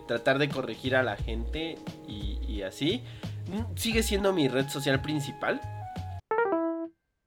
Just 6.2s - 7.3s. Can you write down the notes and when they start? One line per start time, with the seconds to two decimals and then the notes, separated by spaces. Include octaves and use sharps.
6.31 A4
6.38 A#4
6.45 G4
6.52 E4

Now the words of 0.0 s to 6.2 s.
tratar de corregir a la gente y, así. Mm, Sigue siendo mi red social principal.